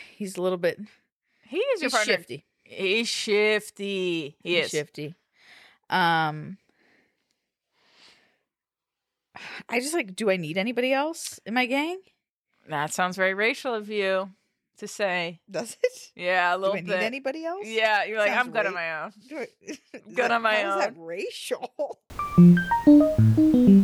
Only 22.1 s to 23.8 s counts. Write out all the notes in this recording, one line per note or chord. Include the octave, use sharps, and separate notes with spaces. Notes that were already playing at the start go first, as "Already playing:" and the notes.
D6
F3
G6
A#5
D4
D#5
A2
D#4
B3
G3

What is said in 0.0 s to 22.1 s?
he's a little bit He is your partner. shifty. He's shifty. He He's is. shifty. Um, I just like, do I need anybody else in my gang? That sounds very racial of you to say. Does it? Yeah, a Do little I need bit. anybody else? yeah, you're like, Sounds I'm good on my own. Do I- Good that- on my how is own. that racial?